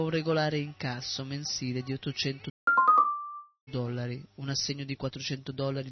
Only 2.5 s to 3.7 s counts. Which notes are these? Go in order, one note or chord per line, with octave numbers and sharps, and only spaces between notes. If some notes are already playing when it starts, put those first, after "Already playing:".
F6
C6
D#6
D6